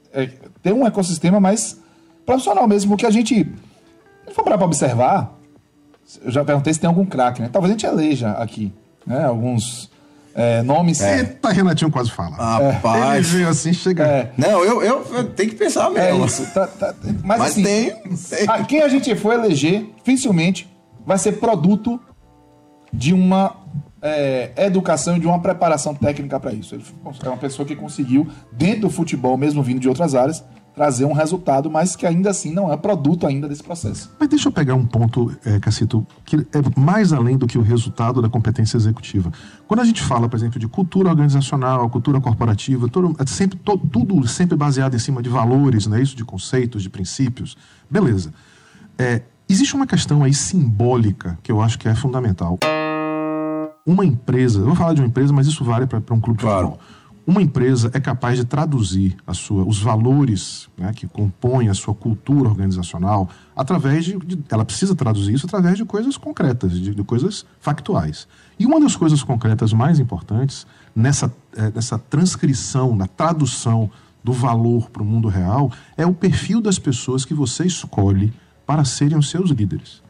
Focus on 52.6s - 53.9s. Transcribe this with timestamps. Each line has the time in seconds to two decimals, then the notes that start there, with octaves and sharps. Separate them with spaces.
52.62 D#3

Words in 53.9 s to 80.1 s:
Uma empresa, eu vou falar de uma empresa, mas isso vale para um clube de Claro. futebol. Uma empresa é capaz de traduzir a sua, os valores né, que compõem a sua cultura organizacional através de, de- Ela precisa traduzir isso através de coisas concretas, de, de coisas factuais. E uma das coisas concretas mais importantes nessa, eh, nessa transcrição, na tradução do valor para o mundo real é o perfil das pessoas que você escolhe para serem os seus líderes.